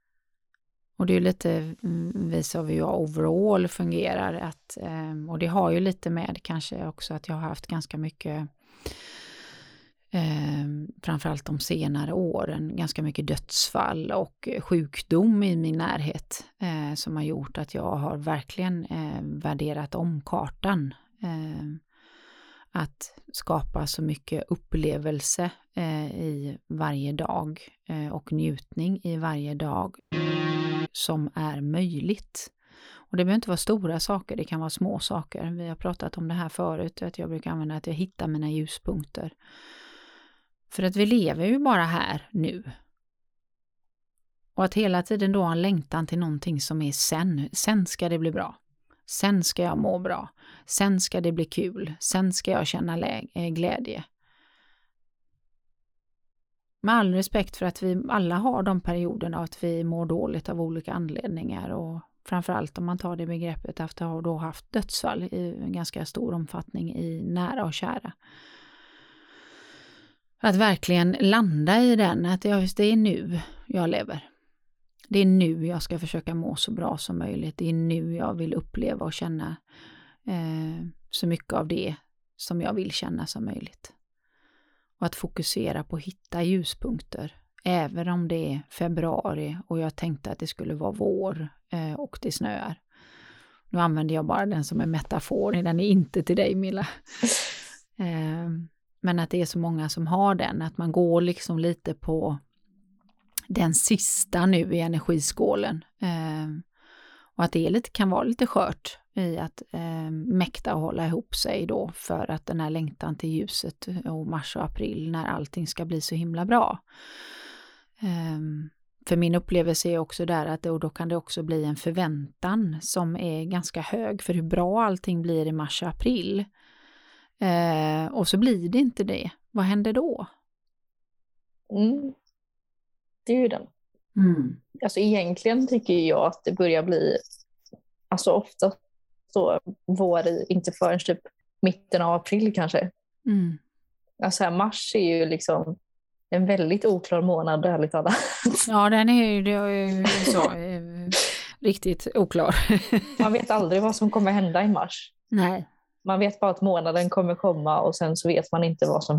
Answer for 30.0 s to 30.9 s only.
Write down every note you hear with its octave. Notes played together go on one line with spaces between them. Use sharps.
D#3 F3 C#4 F4